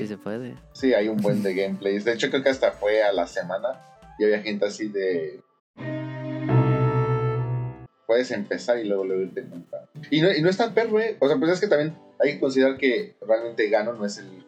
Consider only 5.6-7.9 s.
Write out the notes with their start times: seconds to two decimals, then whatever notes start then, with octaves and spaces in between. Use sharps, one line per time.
5.76 C3 D#4
6.49 C2 B2 A4